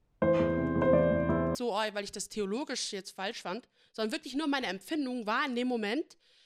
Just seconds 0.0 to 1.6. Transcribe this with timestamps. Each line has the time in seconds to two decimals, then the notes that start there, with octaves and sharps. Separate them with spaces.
0.22 E3 C5
0.39 E2
0.57 C3
0.76 E2
0.82 C5
0.93 E3 D5
1.11 E2
1.29 E2 E4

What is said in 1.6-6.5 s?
so, oh, weil ich das theologisch jetzt falsch fand, sondern wirklich nur meine Empfindung war in dem Moment,